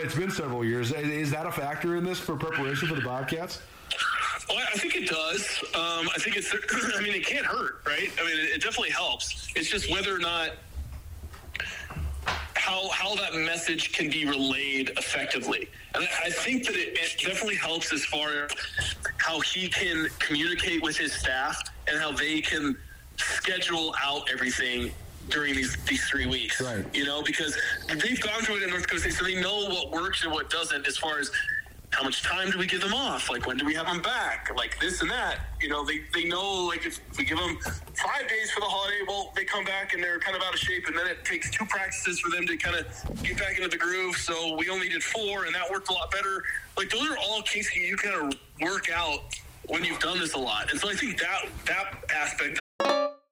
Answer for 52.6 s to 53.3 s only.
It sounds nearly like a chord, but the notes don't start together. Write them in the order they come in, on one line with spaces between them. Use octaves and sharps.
C#5 C#4 D5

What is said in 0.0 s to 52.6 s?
it's been several years. Is that a factor in this for preparation for the Bobcats? Well, I think it does. Um, I think it's. I mean, it can't hurt, right? I mean, it, it definitely helps. It's just whether or not how how that message can be relayed effectively. And I I think that it, it definitely helps as far as how he can communicate with his staff and how they can schedule out everything during these these three weeks. Right. You know, because they've gone through it in North Dakota State, so they know what works and what doesn't as far as how much time do we give them off? Like when do we have them back? Like this and that. You know, they, they know like if we give them five days for the holiday, well, they come back and they're kind of out of shape, and then it takes two practices for them to kind of get back into the groove. So we only did four, and that worked a lot better. Like those are all cases you kind of work out when you've done this a lot, and so I think that that aspect